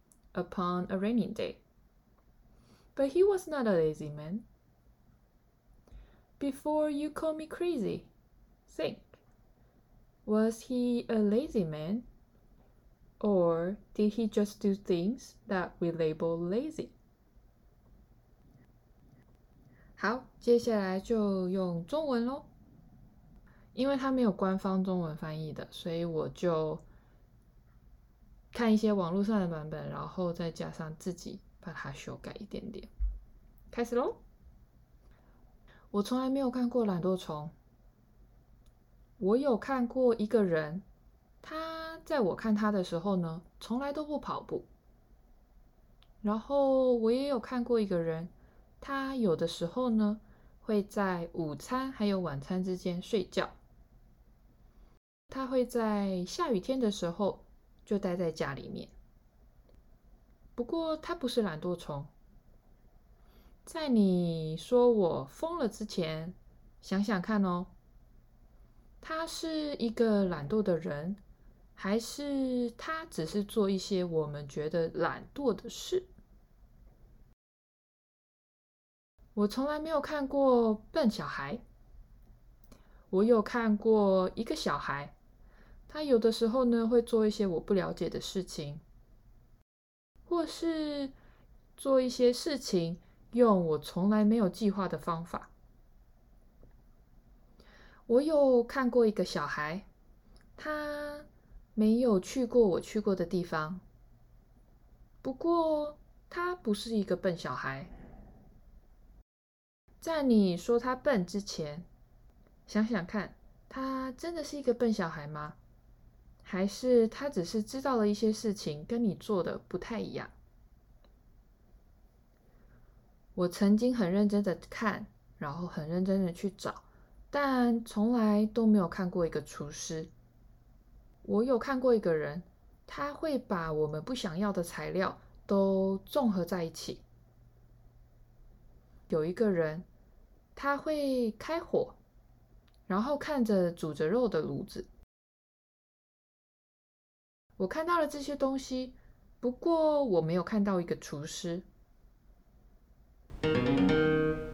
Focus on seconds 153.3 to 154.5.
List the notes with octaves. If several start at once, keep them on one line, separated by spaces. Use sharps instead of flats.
D#3
B2
C#3
F#2
D#3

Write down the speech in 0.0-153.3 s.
upon a rainy day. But he was not a lazy man. Before you call me crazy, think. Was he a lazy man? Or did he just do things that we label lazy? 好，接下来就用中文喽。因为它没有官方中文翻译的，所以我就看一些网络上的版本，然后再加上自己把它修改一点点。开始喽！我从来没有看过懒惰虫。我有看过一个人，他在我看他的时候呢，从来都不跑步。然后我也有看过一个人，他有的时候呢，会在午餐还有晚餐之间睡觉。他会在下雨天的时候就待在家里面。不过他不是懒惰虫。在你说我疯了之前，想想看哦，他是一个懒惰的人，还是他只是做一些我们觉得懒惰的事？我从来没有看过笨小孩。我有看过一个小孩。他有的时候呢，会做一些我不了解的事情，或是做一些事情，用我从来没有计划的方法。我有看过一个小孩，他没有去过我去过的地方，不过他不是一个笨小孩。在你说他笨之前，想想看，他真的是一个笨小孩吗？还是他只是知道了一些事情，跟你做的不太一样。我曾经很认真的看，然后很认真的去找，但从来都没有看过一个厨师。我有看过一个人，他会把我们不想要的材料都综合在一起。有一个人，他会开火，然后看着煮着肉的炉子。我看到了这些东西，不过我没有看到一个厨师。